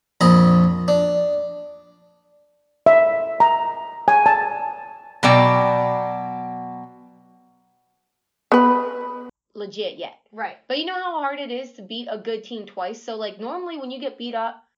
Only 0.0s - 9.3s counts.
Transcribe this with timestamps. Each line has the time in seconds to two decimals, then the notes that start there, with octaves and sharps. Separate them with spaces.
0.21 A#1 F2 D#5 A#5 B5
0.88 D4
2.86 E5
3.40 A#5
4.08 G#5
4.26 A5
5.23 B2 F#3 D5 G5
8.52 B3 B4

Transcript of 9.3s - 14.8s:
legit yet. Right. But you know how hard it is to beat a good team twice. So like normally when you get beat up,